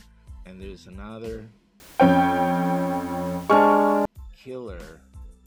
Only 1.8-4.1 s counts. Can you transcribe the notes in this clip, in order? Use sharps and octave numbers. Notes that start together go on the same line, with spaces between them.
F2 C#4 G5
G#3 D4 C#6 F6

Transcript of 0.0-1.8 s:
And there's another